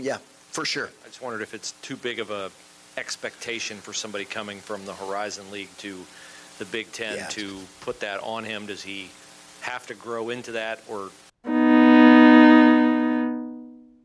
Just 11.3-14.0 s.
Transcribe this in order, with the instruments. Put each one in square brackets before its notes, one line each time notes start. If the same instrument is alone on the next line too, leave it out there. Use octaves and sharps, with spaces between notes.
[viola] B3 D#4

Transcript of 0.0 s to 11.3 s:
Yeah, for sure. I just wondered if it's too big of a expectation for somebody coming from the Horizon League to the Big Ten yeah. to put that on him. Does he have to grow into that, or